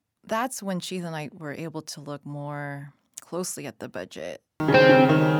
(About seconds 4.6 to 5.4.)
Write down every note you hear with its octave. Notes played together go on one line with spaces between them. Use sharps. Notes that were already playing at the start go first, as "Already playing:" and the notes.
Already playing: D#3
C#3
C4
C#3
D#3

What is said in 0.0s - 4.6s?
that's when Sheath and I were able to look more closely at the budget